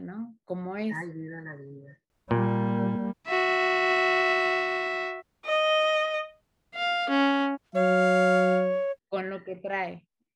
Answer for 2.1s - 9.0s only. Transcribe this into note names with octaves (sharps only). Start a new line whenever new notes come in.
A#2 G3 A#3
F#4 E5
D#5
F5
C#4
F#3 C#5 F5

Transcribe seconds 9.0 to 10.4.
Con lo que trae